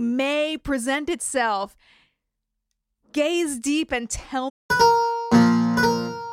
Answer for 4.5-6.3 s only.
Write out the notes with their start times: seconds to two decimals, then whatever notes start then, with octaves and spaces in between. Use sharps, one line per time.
4.70 B4
4.80 A#4
5.32 A#2 F3
5.77 B4
5.83 A#4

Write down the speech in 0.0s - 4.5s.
may present itself. Gaze deep and tell